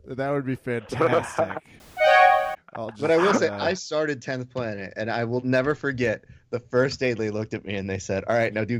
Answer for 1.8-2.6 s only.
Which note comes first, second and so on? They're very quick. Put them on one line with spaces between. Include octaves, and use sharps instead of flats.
F#5 D#5 G5 C#5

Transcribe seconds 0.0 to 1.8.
That would be fantastic.